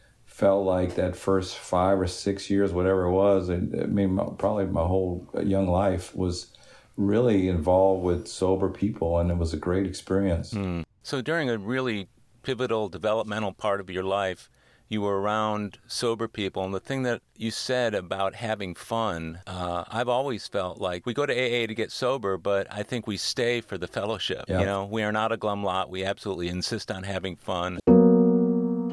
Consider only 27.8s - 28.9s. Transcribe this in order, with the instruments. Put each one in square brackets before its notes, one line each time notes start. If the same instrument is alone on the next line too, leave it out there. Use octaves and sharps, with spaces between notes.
[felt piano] F#3 A#3 B3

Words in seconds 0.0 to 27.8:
felt like that first five or six years, whatever it was, I mean, my- probably my whole young life was really involved with sober people, and it was a great experience. So during a really pivotal developmental part of your life, you were around sober people, and the thing that you said about having fun, uh, I've always felt like we go to AA to get sober, but I think we stay for the fellowship. Yep. You know, we are not a glum lot. We absolutely insist on having fun.